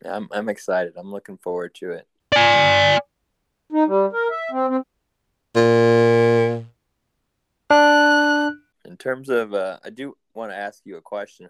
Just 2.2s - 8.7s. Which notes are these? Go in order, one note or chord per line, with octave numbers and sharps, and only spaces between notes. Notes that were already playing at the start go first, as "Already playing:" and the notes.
D5 G#5
D#4
G3
A#4
E5
C4
C4
A#2
D4 F#6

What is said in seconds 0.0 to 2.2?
I'm I'm excited. I'm looking forward to it.